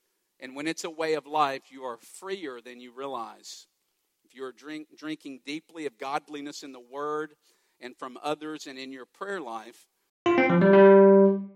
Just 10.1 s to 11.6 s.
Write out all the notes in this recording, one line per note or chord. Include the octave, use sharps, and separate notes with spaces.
F4
C4
F3
G3
G3